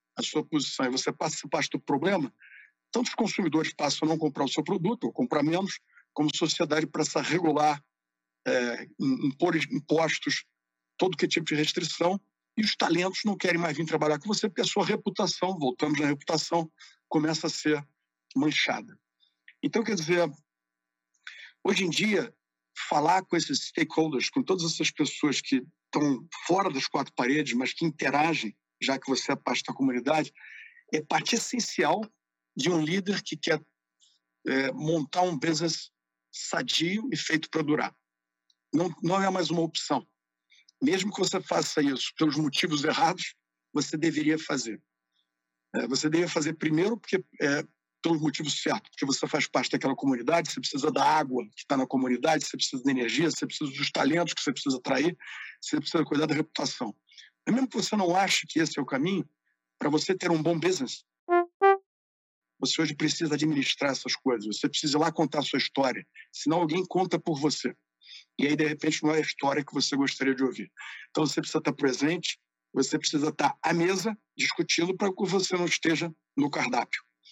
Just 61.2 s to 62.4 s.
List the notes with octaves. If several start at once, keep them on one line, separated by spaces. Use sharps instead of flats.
F4
G4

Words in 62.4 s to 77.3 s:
você hoje precisa administrar essas coisas. Você precisa ir lá contar a sua história. Senão alguém conta por você. E aí, de repente, não é a história que você gostaria de ouvir. Então, você precisa estar presente, você precisa estar à mesa discutindo para que você não esteja no cardápio.